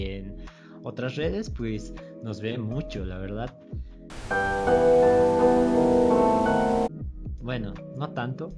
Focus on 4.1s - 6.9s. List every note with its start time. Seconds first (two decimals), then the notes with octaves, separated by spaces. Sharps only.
4.30 G2 G5
4.67 E3 B3 F#5
5.02 G2 A5
5.39 E3 B3
5.74 D#3
6.10 A3 C4
6.46 D#3 F#5